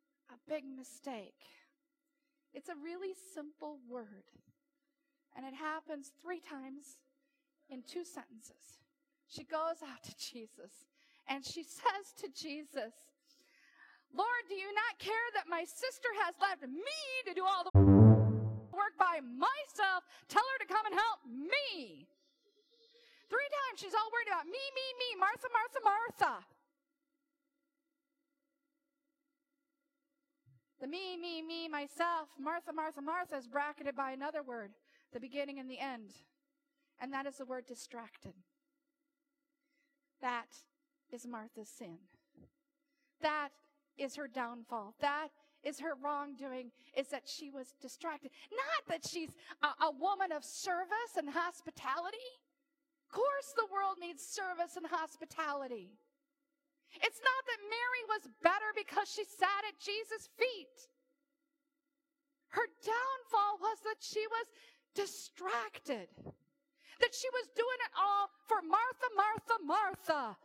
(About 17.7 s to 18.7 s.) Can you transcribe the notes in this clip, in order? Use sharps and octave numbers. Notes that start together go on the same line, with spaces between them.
G2
G2
A2